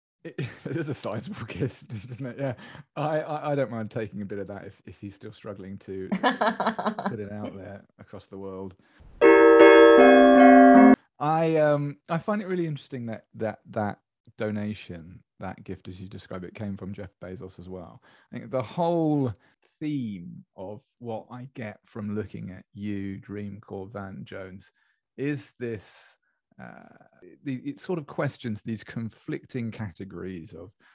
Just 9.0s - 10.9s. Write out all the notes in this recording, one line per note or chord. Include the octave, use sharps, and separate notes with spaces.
E4 G4 A#4 D5
E4 G4 A#4 D5
C4 G4 D5 F5
C4 G4 D5 F5
A3 C4 G4